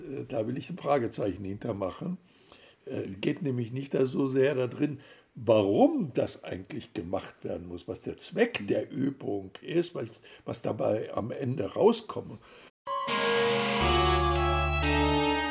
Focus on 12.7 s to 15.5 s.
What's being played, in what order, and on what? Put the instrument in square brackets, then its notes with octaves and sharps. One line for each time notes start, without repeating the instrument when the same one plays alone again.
[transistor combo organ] C#5 B5 [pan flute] C6
[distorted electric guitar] G#3 A#3 [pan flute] A#4
[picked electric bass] D2 [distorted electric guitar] F#3 [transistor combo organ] F4 C#5 G#5 [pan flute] D6
[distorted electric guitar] E5 [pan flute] G5
[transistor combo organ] D4 A4 [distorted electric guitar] D#4 [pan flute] G#5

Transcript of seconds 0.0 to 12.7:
da will ich ein Fragezeichen hintermachen. geht nämlich nicht da so sehr da drin, warum das eigentlich gemacht werden muss, was der Zweck der Übung ist, was, was dabei am Ende rauskommt.